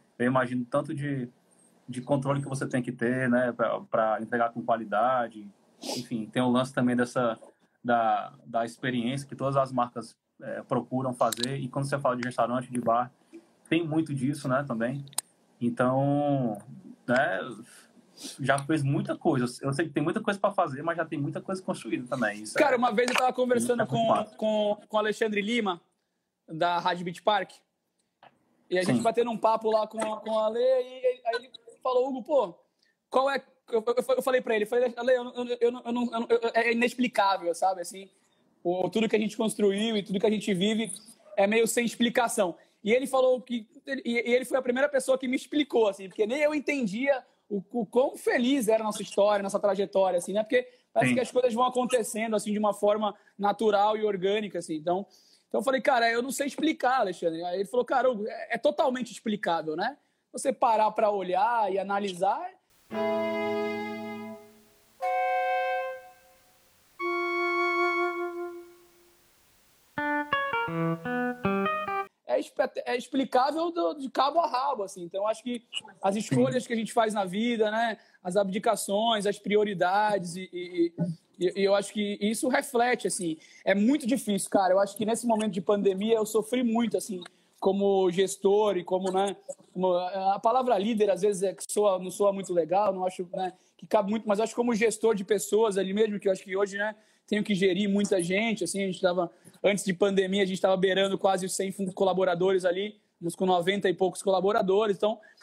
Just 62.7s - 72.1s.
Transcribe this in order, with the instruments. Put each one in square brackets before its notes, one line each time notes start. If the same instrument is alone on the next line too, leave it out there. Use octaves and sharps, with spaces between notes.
[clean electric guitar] A2 E4 [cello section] G#4
[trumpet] C5 [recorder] F#5
[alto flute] F4 [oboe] C#6
[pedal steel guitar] D4
C#5
A#4
E3
B3
G3
D#5
G4